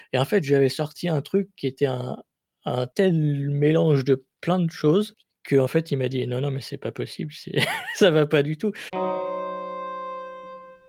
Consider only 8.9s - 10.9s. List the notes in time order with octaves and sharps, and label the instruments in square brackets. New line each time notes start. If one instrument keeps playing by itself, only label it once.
[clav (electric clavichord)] F#3 D#4 [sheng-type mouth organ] C5